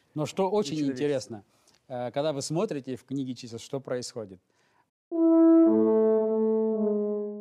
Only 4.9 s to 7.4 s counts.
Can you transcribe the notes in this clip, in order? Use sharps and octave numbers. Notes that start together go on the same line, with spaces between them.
E4
A3
A3
G#3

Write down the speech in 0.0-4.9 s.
Но что очень интересно, э, когда вы смотрите в книге чисел, что происходит?